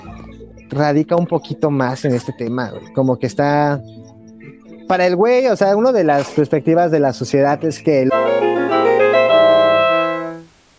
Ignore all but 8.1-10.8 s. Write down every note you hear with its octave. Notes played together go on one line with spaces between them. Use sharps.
A#2 G#3 C4 C5 E5
A#4 C#5
F4 G#4
C#4 F4
A#2 G#3 C4 E4 G4
G4 A#4
G#4 C5
C5 E5
G#2 E3 G3 C5 E5
E3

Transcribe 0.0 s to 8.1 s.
radica un poquito más en este tema, güey. Como que está. Para el güey, o sea, una de las perspectivas de la sociedad es que el